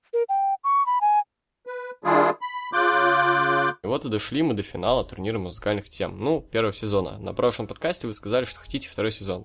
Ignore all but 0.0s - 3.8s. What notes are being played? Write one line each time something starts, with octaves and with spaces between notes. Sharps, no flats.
A#4
G5
C#6
B5
G#5
B4
D#3 G3 D4 E4 F4 G#4
B5
C#3 F4 D6 F#6 G6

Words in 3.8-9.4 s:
Вот и дошли мы до финала турнира музыкальных тем. Ну, первого сезона. На прошлом подкасте вы сказали, что хотите второй сезон.